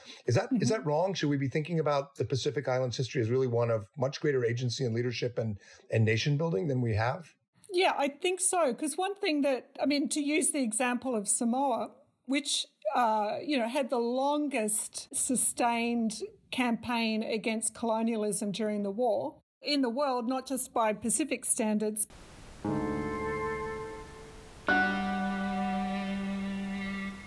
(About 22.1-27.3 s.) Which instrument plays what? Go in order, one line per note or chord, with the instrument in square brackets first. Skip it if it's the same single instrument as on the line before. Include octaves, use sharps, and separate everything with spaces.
[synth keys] D2 G#2 [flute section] A4 C5
[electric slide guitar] G3 [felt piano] F#5 F#6